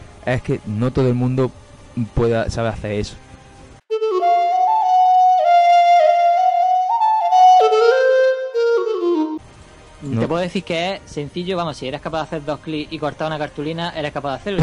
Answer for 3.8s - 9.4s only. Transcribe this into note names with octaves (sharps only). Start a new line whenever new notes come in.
A4
A4
F#4
F5
F#5
A5
F#5
D#5
F5
D#5
F5
F#5
F5
F#5
A#5
A5
F5
F#5
A4
A4
A#4
C5
A#4
F#4
A4
F#4
F4
D#4